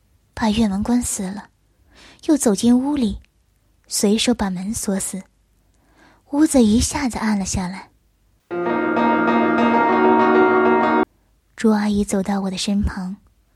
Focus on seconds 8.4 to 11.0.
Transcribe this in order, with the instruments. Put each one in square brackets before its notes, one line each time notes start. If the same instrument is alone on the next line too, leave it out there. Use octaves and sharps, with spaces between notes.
[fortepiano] F3
A#3 D#4
F3
A#3 D#4
F3
A#3 D#4
F3
A#3 D#4
A#3
D#4 F#4
A#3
D#4 F#4
A#3
D#4 F#4
A#3
D#4 F#4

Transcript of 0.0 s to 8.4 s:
把院门关死了，又走进屋里，随手把门锁死。屋子一下子暗了下来，